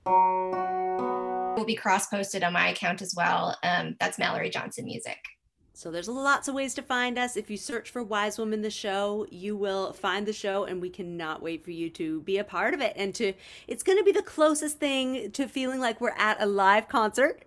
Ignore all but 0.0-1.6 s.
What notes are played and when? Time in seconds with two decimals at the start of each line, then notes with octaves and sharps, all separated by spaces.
0.06 F#3
0.53 F#4
0.99 B3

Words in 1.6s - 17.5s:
will be cross posted on my account as well. Um, that's Mallory Johnson Music. So there's lots of ways to find us. If you search for Wise Woman the show, you will find the show and we cannot wait for you to be a part of it and to it's going to be the closest thing to feeling like we're at a live concert